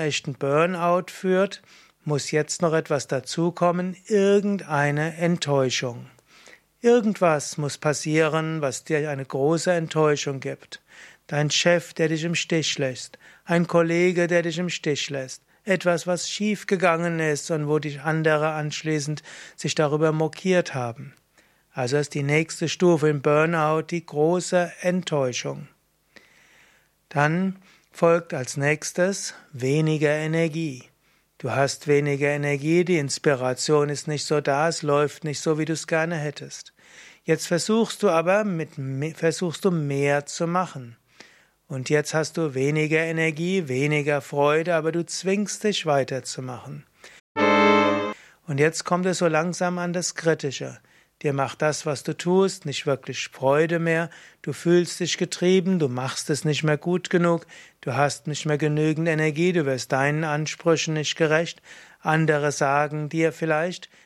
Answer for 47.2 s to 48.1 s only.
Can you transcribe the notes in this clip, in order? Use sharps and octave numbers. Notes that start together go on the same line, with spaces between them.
G#2 G#3 D4 A4 C5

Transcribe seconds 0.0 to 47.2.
echten Burnout führt, muss jetzt noch etwas dazukommen, irgendeine Enttäuschung. Irgendwas muss passieren, was dir eine große Enttäuschung gibt. Dein Chef, der dich im Stich lässt, ein Kollege, der dich im Stich lässt, etwas, was schiefgegangen ist und wo dich andere anschließend sich darüber mokiert haben. Also ist die nächste Stufe im Burnout die große Enttäuschung. Dann folgt als nächstes weniger Energie. Du hast weniger Energie, die Inspiration ist nicht so da, es läuft nicht so, wie du es gerne hättest. Jetzt versuchst du aber mit, versuchst du mehr zu machen. Und jetzt hast du weniger Energie, weniger Freude, aber du zwingst dich weiterzumachen.